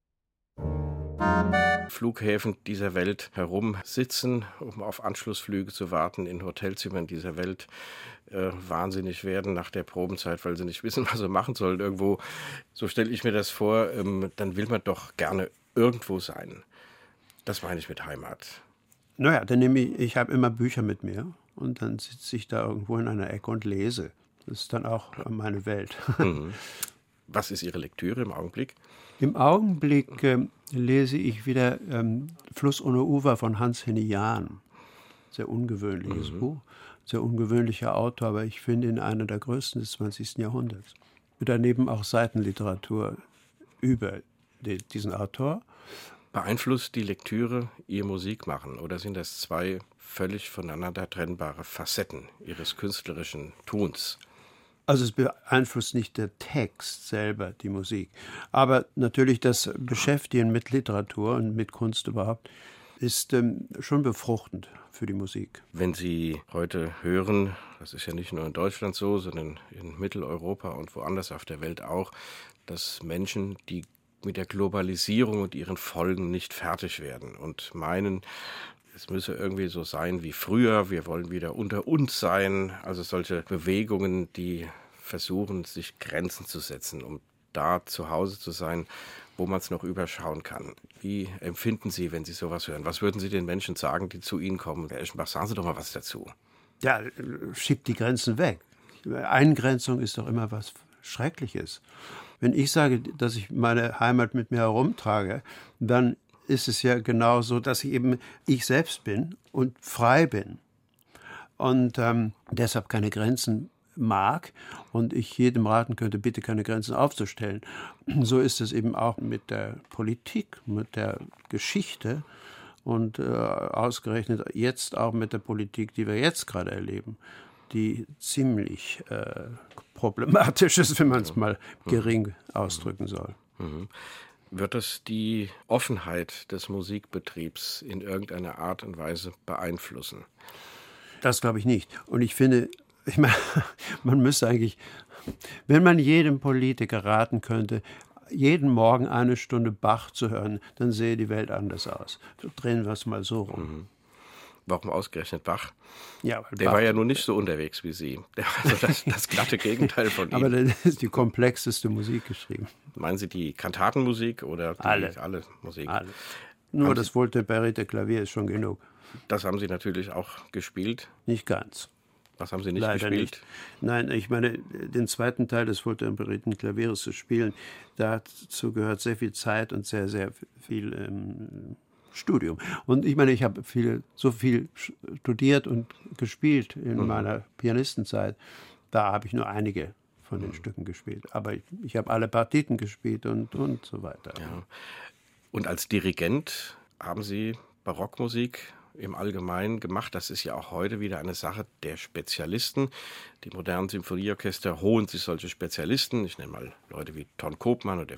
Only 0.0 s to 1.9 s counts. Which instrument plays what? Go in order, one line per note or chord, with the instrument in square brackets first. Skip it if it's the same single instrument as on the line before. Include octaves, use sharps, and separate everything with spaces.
[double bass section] D#2 D3
[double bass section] F2 F#3 G#3 [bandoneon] D#4 F4
[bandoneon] D5 F#5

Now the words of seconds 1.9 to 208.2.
Flughäfen dieser Welt herumsitzen, um auf Anschlussflüge zu warten, in Hotelzimmern dieser Welt äh, wahnsinnig werden nach der Probenzeit, weil sie nicht wissen, was sie machen sollen irgendwo. So stelle ich mir das vor, ähm, dann will man doch gerne irgendwo sein. Das meine ich mit Heimat. Naja, dann nehme ich, ich habe immer Bücher mit mir und dann sitze ich da irgendwo in einer Ecke und lese. Das ist dann auch meine Welt. Mhm. Was ist Ihre Lektüre im Augenblick? Im Augenblick äh, lese ich wieder ähm, Fluss ohne Ufer von Hans-Henny Jahn. Sehr ungewöhnliches mhm. Buch, sehr ungewöhnlicher Autor, aber ich finde ihn einer der größten des 20. Jahrhunderts. Und daneben auch Seitenliteratur über die, diesen Autor. Beeinflusst die Lektüre Ihr Musikmachen oder sind das zwei völlig voneinander trennbare Facetten Ihres künstlerischen Tuns? Also es beeinflusst nicht der Text selber die Musik, aber natürlich das Beschäftigen mit Literatur und mit Kunst überhaupt ist ähm, schon befruchtend für die Musik. Wenn Sie heute hören, das ist ja nicht nur in Deutschland so, sondern in Mitteleuropa und woanders auf der Welt auch, dass Menschen, die mit der Globalisierung und ihren Folgen nicht fertig werden und meinen, es müsse irgendwie so sein wie früher, wir wollen wieder unter uns sein. Also solche Bewegungen, die versuchen, sich Grenzen zu setzen, um da zu Hause zu sein, wo man es noch überschauen kann. Wie empfinden Sie, wenn Sie sowas hören? Was würden Sie den Menschen sagen, die zu Ihnen kommen? Herr Eschenbach, sagen Sie doch mal was dazu. Ja, schiebt die Grenzen weg. Eingrenzung ist doch immer was schrecklich ist. Wenn ich sage, dass ich meine Heimat mit mir herumtrage, dann ist es ja genau so, dass ich eben ich selbst bin und frei bin. Und ähm, deshalb keine Grenzen mag und ich jedem raten könnte, bitte keine Grenzen aufzustellen. So ist es eben auch mit der Politik, mit der Geschichte und äh, ausgerechnet jetzt auch mit der Politik, die wir jetzt gerade erleben, die ziemlich äh, problematisch ist, wenn man es mal gering ausdrücken soll. Wird das die Offenheit des Musikbetriebs in irgendeiner Art und Weise beeinflussen? Das glaube ich nicht. Und ich finde, ich meine, man müsste eigentlich, wenn man jedem Politiker raten könnte, jeden Morgen eine Stunde Bach zu hören, dann sähe die Welt anders aus. Drehen wir es mal so rum. Mhm. Warum ausgerechnet Bach? Ja, der Bach, war ja nun nicht so unterwegs wie Sie. Der war also das, das glatte Gegenteil von ihm. Aber der ist die komplexeste Musik geschrieben. Meinen Sie die Kantatenmusik oder die, alle. alle Musik? Alle. Nur haben das Voltemperierte Klavier ist schon genug. Das haben Sie natürlich auch gespielt. Nicht ganz. Was haben Sie nicht Leider gespielt? Nicht. Nein, ich meine, den zweiten Teil des wohltemperierten Klavieres zu spielen, dazu gehört sehr viel Zeit und sehr, sehr viel ähm, Studium. Und ich meine, ich habe viel, so viel studiert und gespielt in mhm. meiner Pianistenzeit. Da habe ich nur einige von den mhm. Stücken gespielt. Aber ich, ich habe alle Partiten gespielt und, und so weiter. Ja. Und als Dirigent haben Sie Barockmusik im Allgemeinen gemacht. Das ist ja auch heute wieder eine Sache der Spezialisten. Die modernen Symphonieorchester holen sich solche Spezialisten. Ich nenne mal Leute wie Ton Kopmann oder